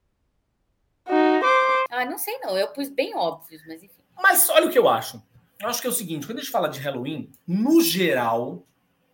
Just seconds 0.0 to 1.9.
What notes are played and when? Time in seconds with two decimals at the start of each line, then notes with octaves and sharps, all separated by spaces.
1.08 D#4 F#4
1.44 C5 D6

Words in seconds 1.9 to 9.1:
Ah, não sei não. Eu pus bem óbvios, mas enfim. Mas olha o que eu acho. Eu acho que é o seguinte: quando a gente fala de Halloween, no geral,